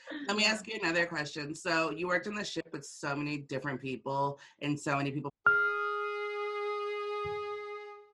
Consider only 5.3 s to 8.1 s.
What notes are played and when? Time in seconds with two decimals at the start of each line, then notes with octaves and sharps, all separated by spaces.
5.46 G#4 F6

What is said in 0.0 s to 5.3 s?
Let me ask you another question. So you worked on the ship with so many different people and so many people